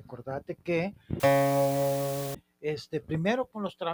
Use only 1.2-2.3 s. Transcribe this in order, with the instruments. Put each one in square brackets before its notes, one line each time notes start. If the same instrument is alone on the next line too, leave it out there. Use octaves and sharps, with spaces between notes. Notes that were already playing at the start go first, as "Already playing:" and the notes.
[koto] C#3